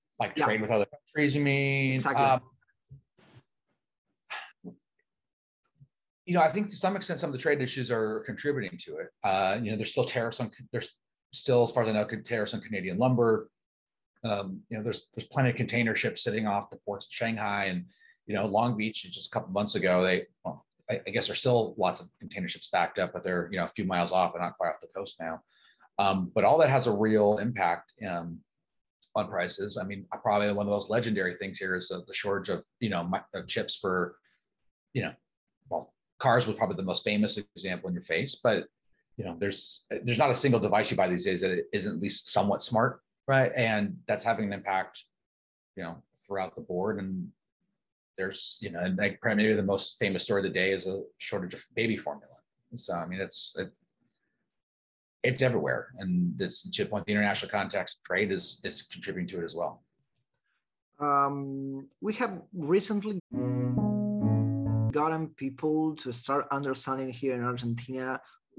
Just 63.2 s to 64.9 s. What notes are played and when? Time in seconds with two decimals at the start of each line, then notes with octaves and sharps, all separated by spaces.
63.33 B2 C#4
63.77 G#3
64.21 A2 C#4
64.65 A2